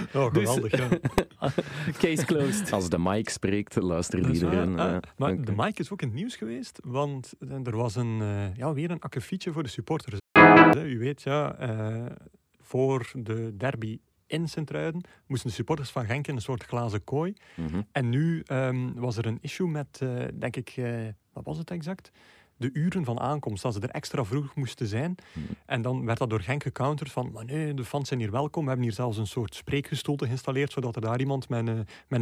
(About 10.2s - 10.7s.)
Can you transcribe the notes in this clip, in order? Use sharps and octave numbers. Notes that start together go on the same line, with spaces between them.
G#2 E3 B3 G#4
E4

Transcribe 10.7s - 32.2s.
Hè. U weet, ja, uh, voor de derby in Sint-Truiden moesten de supporters van Genk in een soort glazen kooi. Mm -hmm. En nu um, was er een issue met, uh, denk ik, wat was het exact? De uren van aankomst, dat ze er extra vroeg moesten zijn. Hmm. En dan werd dat door Genk gecounterd van, maar nee, de fans zijn hier welkom. We hebben hier zelfs een soort spreekgestoelte geïnstalleerd, zodat er daar iemand met een, met